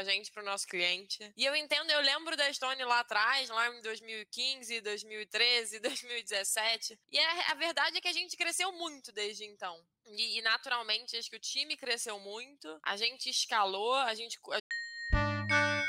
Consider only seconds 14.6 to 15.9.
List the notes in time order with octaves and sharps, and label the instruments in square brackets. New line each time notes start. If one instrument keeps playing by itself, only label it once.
[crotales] A#6
[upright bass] G#2 [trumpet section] D4
[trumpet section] D4 [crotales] F#6 G6 C#7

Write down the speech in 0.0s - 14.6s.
a gente, para o nosso cliente. E eu entendo, eu lembro da Stone lá atrás, lá em 2015, 2013, 2017. E a, a verdade é que a gente cresceu muito desde então. E, e, naturalmente, acho que o time cresceu muito, a gente escalou, a gente, a